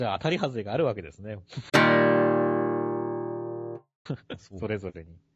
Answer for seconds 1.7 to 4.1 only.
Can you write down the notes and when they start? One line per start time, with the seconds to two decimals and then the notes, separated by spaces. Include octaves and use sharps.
1.74 A#2 D#3 G3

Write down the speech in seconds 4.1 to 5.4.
そそれぞれに。